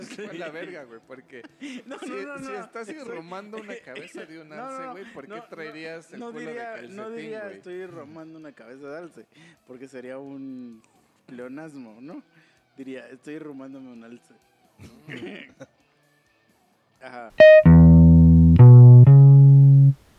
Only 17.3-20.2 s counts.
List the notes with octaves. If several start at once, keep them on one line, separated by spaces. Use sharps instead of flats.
D#5
E2
B2
C#3